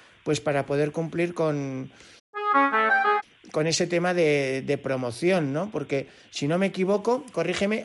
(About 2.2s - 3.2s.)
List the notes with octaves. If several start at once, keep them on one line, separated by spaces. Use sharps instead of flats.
G#4
C#4
A3
G5
G#4